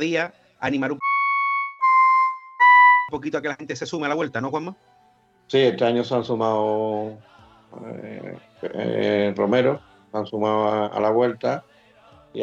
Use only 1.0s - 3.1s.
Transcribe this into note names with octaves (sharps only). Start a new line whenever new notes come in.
C#6
C6
B5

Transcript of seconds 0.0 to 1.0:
días, animar un